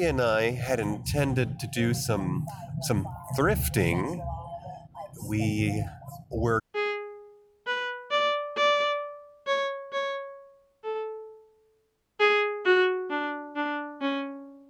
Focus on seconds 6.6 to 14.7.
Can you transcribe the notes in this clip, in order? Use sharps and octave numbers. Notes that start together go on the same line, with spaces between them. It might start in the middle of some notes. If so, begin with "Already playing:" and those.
G#4
B4
D5
D5
C#5
C#5
A4
G#4
F#4
D4
D4
C#4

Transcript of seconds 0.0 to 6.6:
and I had intended to do some some thrifting. We were